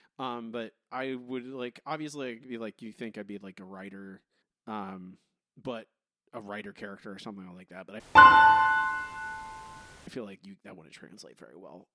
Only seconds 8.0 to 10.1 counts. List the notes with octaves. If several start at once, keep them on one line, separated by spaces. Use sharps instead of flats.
A5 C6 F#6